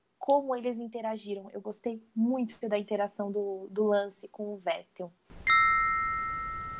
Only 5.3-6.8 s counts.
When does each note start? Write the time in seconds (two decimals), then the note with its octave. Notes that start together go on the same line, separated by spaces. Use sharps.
5.47 E6 A#6 C7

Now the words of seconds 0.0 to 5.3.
como eles interagiram. Eu gostei muito da interação do, do lance com o Vettel.